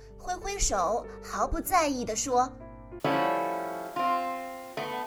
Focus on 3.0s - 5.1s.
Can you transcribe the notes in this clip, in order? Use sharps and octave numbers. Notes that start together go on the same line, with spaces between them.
F3 G3 A3 C#4 E4 F#4
C4 F4
A3 B3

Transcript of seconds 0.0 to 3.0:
挥挥手，毫不在意地说。